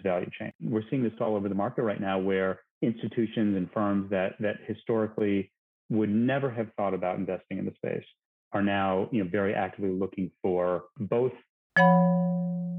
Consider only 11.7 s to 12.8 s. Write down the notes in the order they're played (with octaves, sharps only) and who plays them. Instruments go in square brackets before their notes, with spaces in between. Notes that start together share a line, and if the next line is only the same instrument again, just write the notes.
[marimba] F3 C#5 F#5 B5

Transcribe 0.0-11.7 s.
value chain. We're seeing this all over the market right now where institutions and firms that that historically would never have thought about investing in the space are now you know very actively looking for both